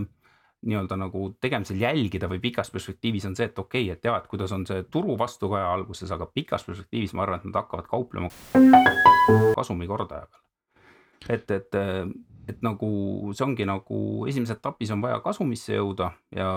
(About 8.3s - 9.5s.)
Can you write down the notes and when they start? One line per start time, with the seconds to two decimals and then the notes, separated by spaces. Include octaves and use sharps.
8.55 C4
8.73 F#5
8.86 G#6
9.06 B5
9.28 A2